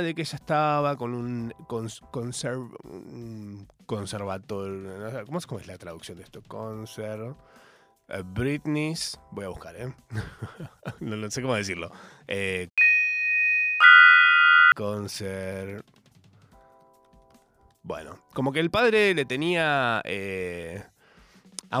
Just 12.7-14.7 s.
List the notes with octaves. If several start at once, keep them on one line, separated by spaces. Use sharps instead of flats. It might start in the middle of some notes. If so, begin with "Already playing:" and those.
A#6 D#7
D#6 F6 F#6 B6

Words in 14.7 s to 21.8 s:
conser. Bueno, como que el padre le tenía eh, a